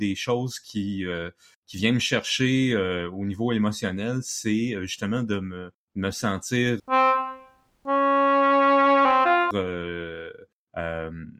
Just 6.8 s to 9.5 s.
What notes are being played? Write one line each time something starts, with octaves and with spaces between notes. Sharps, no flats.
C4
C#4
C4
F4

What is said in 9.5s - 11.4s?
euh, euh,